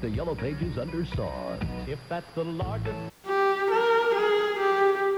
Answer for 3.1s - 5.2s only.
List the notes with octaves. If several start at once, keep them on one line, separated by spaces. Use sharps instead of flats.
G4
A#4
G#4
G4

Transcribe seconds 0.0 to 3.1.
the yellow pages under saw. If that's the largest